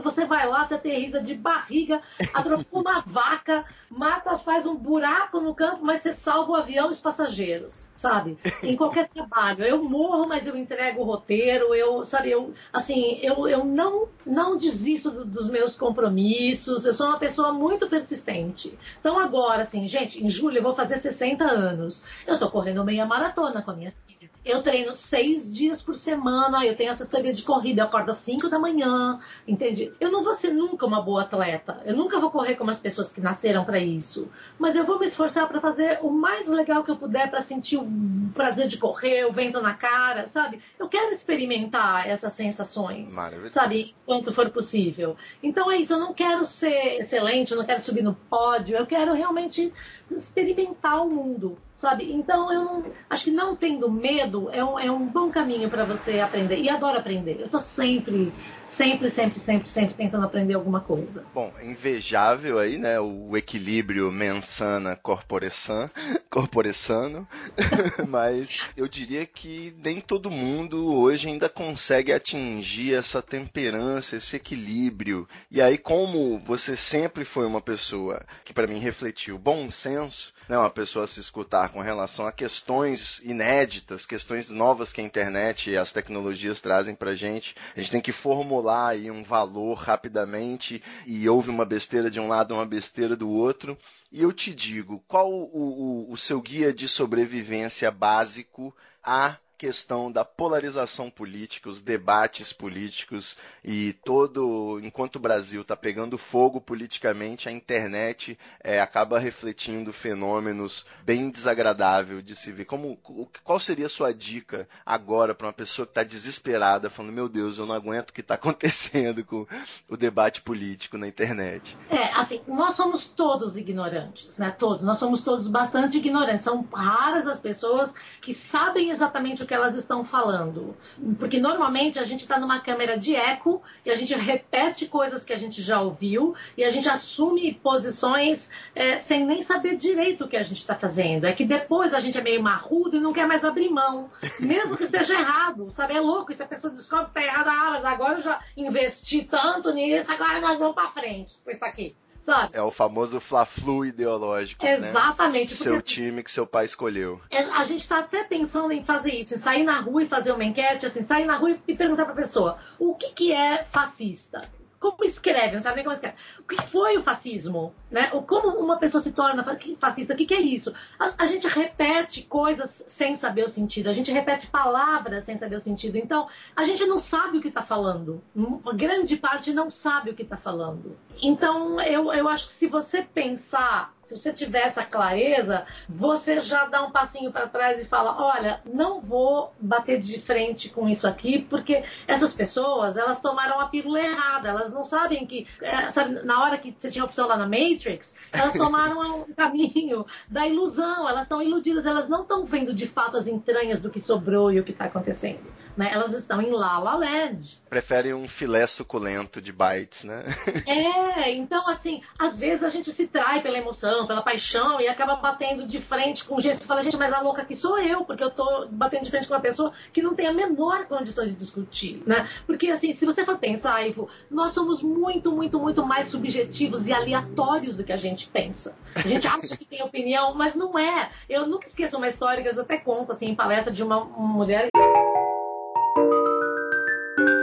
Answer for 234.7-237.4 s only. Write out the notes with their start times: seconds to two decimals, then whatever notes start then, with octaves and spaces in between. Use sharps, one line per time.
234.74 F4 G#4 B4 D5 A#5
234.95 G#5
235.15 F#5
235.76 A#5
235.96 D4 F4 A#4 D5 B5
236.11 D#6
236.26 E6
236.41 F#6
236.57 G6
236.72 G6
236.87 A6
237.17 D4 G4 C5 F#6
237.27 G6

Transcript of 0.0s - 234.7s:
você vai lá, você aterriza de barriga, atropela uma vaca, mata, faz um buraco no campo, mas você salva o avião e os passageiros, sabe? Em qualquer trabalho. Eu morro, mas eu entrego o roteiro, eu, sabe, eu, assim, eu, eu não, não desisto do, dos meus compromissos, eu sou uma pessoa muito persistente. Então agora, assim, gente, em julho eu vou fazer 60 anos. Eu tô correndo meia maratona com a minha filha. Eu treino seis dias por semana, eu tenho assessoria de corrida, eu acordo às 5 da manhã, entende? Eu não vou ser nunca uma boa atleta, eu nunca vou correr como as pessoas que nasceram para isso, mas eu vou me esforçar para fazer o mais legal que eu puder para sentir o prazer de correr, o vento na cara, sabe? Eu quero experimentar essas sensações, sabe? Quanto for possível. Então é isso, eu não quero ser excelente, eu não quero subir no pódio, eu quero realmente experimentar o mundo sabe? Então eu não, acho que não tendo medo é um, é um bom caminho para você aprender. E adoro aprender. Eu tô sempre sempre, sempre, sempre, sempre tentando aprender alguma coisa. Bom, invejável aí, né? O equilíbrio mensana corporeçan, corporeçano, mas eu diria que nem todo mundo hoje ainda consegue atingir essa temperança, esse equilíbrio. E aí, como você sempre foi uma pessoa que para mim refletiu bom senso, né, uma pessoa se escutar com relação a questões inéditas, questões novas que a internet e as tecnologias trazem pra gente, a gente tem que formular extrapolar aí um valor rapidamente e houve uma besteira de um lado, uma besteira do outro. E eu te digo, qual o, o, o seu guia de sobrevivência básico a questão da polarização política, os debates políticos e todo, enquanto o Brasil está pegando fogo politicamente, a internet é, acaba refletindo fenômenos bem desagradáveis de se ver. Como, qual seria a sua dica agora para uma pessoa que está desesperada, falando, meu Deus, eu não aguento o que está acontecendo com o debate político na internet? É, assim, nós somos todos ignorantes, né? Todos, nós somos todos bastante ignorantes. São raras as pessoas que sabem exatamente o que que elas estão falando. Porque normalmente a gente está numa câmera de eco e a gente repete coisas que a gente já ouviu e a gente assume posições é, sem nem saber direito o que a gente está fazendo. É que depois a gente é meio marrudo e não quer mais abrir mão, mesmo que esteja errado, sabe? É louco. E se a pessoa descobre que está errada, ah, mas agora eu já investi tanto nisso, agora nós vamos para frente com isso aqui sabe? É o famoso fla-flu ideológico. Né? Exatamente. Né? Seu assim, time que seu pai escolheu. É, a gente está até pensando em fazer isso, em sair na rua e fazer uma enquete, assim, sair na rua e perguntar para a pessoa o que, que é fascista como escreve, não sabe nem como escreve. O que foi o fascismo? Né? Como uma pessoa se torna fascista? O que, que é isso? A, a, gente repete coisas sem saber o sentido, a gente repete palavras sem saber o sentido. Então, a gente não sabe o que está falando. Uma grande parte não sabe o que está falando. Então, eu, eu acho que se você pensar se você tiver essa clareza, você já dá um passinho para trás e fala: olha, não vou bater de frente com isso aqui, porque essas pessoas elas tomaram a pílula errada, elas não sabem que, é, sabe, na hora que você tinha opção lá na Matrix, elas tomaram um caminho da ilusão, elas estão iludidas, elas não estão vendo de fato as entranhas do que sobrou e o que está acontecendo. Né? Elas estão em La La Land. Preferem um filé suculento de bytes, né? é, então assim, às vezes a gente se trai pela emoção, pela paixão e acaba batendo de frente com o gesto e fala, gente, mas a louca aqui sou eu, porque eu tô batendo de frente com uma pessoa que não tem a menor condição de discutir, né? Porque assim, se você for pensar, Ivo, nós somos muito, muito, muito mais subjetivos e aleatórios do que a gente pensa. A gente acha que tem opinião, mas não é. Eu nunca esqueço uma história que eu até conto assim em palestra de uma, mulher,